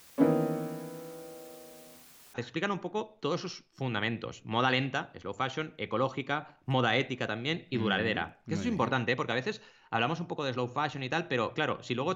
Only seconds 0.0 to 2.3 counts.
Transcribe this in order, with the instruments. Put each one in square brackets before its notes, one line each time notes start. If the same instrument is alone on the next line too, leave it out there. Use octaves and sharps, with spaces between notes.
[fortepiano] D#3 E3 A#3 B3 C#4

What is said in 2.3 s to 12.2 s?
Te explican un poco todos sus fundamentos. Moda lenta, slow fashion, ecológica, moda ética también y duradera. que eso es importante, ¿eh? porque a veces hablamos un poco de slow fashion y tal, pero claro, si luego